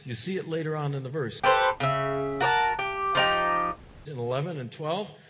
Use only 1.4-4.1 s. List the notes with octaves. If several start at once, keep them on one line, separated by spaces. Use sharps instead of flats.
G4 A4 B4 C5
C#3 E5
F#4 A#4 D5 A5
G4
F3 D#4 G4